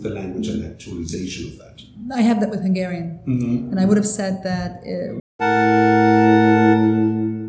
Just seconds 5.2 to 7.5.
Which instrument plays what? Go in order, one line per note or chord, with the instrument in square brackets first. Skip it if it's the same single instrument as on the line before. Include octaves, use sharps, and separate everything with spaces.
[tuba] A2 [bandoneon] A#4 F#5 A5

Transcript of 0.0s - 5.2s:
the language and actualization of that. I have that with Hungarian. And I would have said that uh,